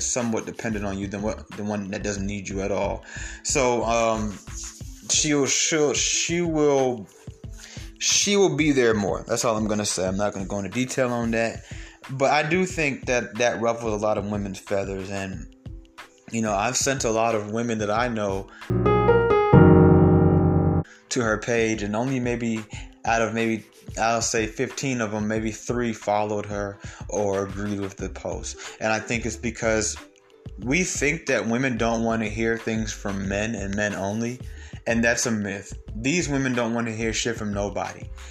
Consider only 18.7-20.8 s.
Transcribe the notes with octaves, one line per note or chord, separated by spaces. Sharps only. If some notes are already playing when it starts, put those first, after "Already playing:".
Already playing: A#1 A#2 F#3
G#4
A#4
G#4
F#1 E2 D#3 F#3 A#4